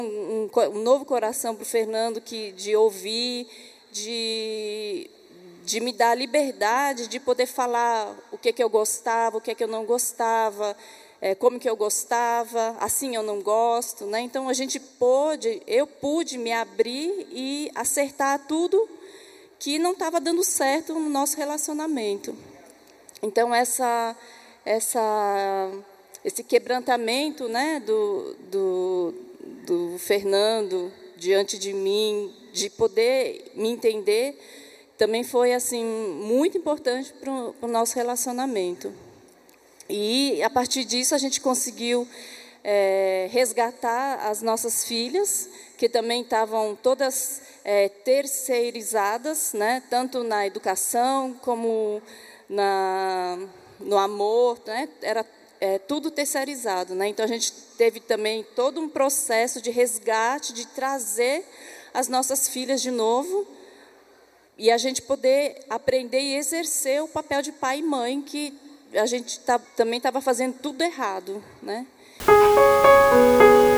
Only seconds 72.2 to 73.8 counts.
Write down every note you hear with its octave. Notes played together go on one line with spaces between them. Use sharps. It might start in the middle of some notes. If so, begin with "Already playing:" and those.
G#4
C#5
C#5
B3
G#4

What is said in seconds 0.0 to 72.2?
um, um, novo coração para o Fernando que de ouvir, de de me dar liberdade de poder falar o que, que eu gostava, o que, que eu não gostava, é, como que eu gostava, assim eu não gosto, né? Então a gente pôde, eu pude me abrir e acertar tudo que não estava dando certo no nosso relacionamento. Então essa essa esse quebrantamento, né, do, do, do Fernando diante de mim, de poder me entender, também foi assim muito importante para o nosso relacionamento. E a partir disso a gente conseguiu é, resgatar as nossas filhas, que também estavam todas é, terceirizadas, né, tanto na educação como na, no amor, né, era é, tudo terceirizado. Né? Então a gente teve também todo um processo de resgate, de trazer as nossas filhas de novo e a gente poder aprender e exercer o papel de pai e mãe que a gente tá, também estava fazendo tudo errado, né?